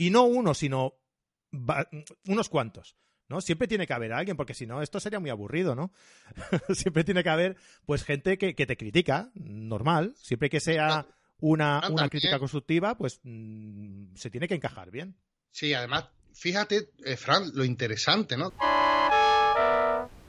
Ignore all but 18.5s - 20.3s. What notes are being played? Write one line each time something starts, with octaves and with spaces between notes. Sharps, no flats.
D4 E4 C#5 G#5 B5 C6
A4 D5 G#5
B3 A#4 D5 E5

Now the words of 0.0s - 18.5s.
Y no uno, sino unos cuantos. ¿no? Siempre tiene que haber alguien, porque si no, esto sería muy aburrido, ¿no? siempre tiene que haber, pues, gente que, que te critica, normal. Siempre que sea una, una crítica constructiva, pues mm, se tiene que encajar bien. Sí, además fíjate, eh, Fran, lo interesante, ¿no?